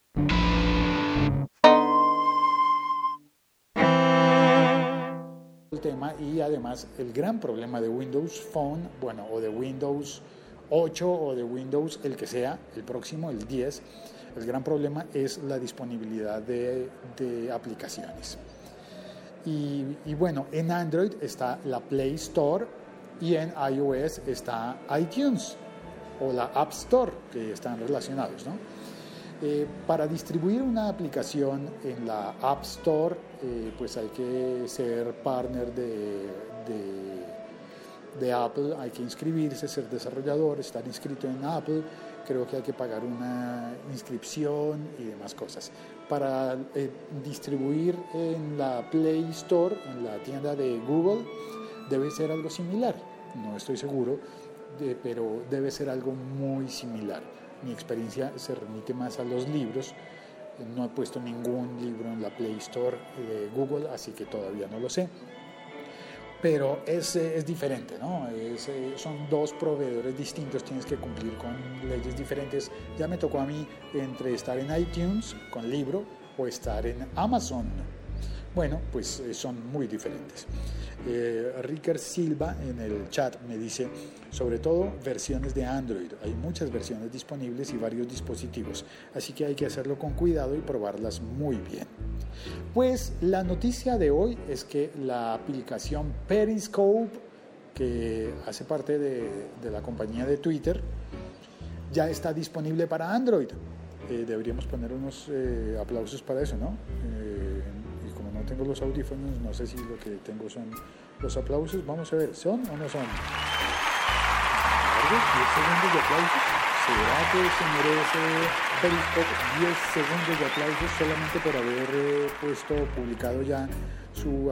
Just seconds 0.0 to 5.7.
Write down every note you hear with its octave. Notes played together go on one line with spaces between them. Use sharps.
F#1 D3 F#3 D4
D#1 A1 D3 F3 B4
F#1 G#2 C#3
D3 B3 D#4 C6
E3 C4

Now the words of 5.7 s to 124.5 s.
el tema y además el gran problema de Windows Phone, bueno, o de Windows 8 o de Windows, el que sea, el próximo, el 10, el gran problema es la disponibilidad de, aplicaciones. y bueno, en Android está la Play Store y en iOS está iTunes o la App Store, que están relacionados. ¿no? Eh, para distribuir una aplicación en la App Store, eh, pues hay que ser partner de, Apple, hay que inscribirse, ser desarrollador, estar inscrito en Apple creo que hay que pagar una inscripción y demás cosas. Para eh, distribuir en la Play Store, en la tienda de Google, debe ser algo similar. No estoy seguro, pero debe ser algo muy similar. Mi experiencia se remite más a los libros. No he puesto ningún libro en la Play Store de Google, así que todavía no lo sé pero es, es diferente, ¿no? Eh, son dos proveedores distintos, tienes que cumplir con leyes diferentes. Ya me tocó a mí entre estar en iTunes con libro o estar en Amazon. Bueno, pues eh, son muy diferentes. Eh, Silva en el chat me dice, sobre todo versiones de Android. Hay muchas versiones disponibles y varios dispositivos, así que hay que hacerlo con cuidado y probarlas muy bien. Pues la noticia de hoy es que la aplicación Periscope, que hace parte de, la compañía de Twitter, ya está disponible para Android. Eh, deberíamos poner unos eh, aplausos para eso, ¿no? Tengo los audífonos, no sé si lo que tengo son los aplausos. Vamos a ver, ¿son o no son? 10 segundos de aplausos. ¿Será que se merece Periscope 10 segundos de aplausos solamente por haber eh, puesto, publicado ya su